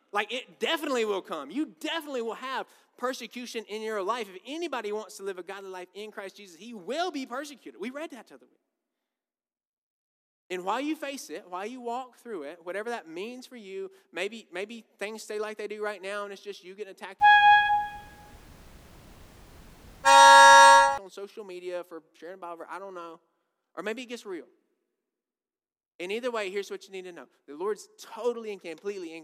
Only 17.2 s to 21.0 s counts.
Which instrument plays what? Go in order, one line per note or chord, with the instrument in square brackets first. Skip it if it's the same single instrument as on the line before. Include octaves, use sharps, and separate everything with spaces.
[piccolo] G#5
[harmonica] C#4 G#5 A#5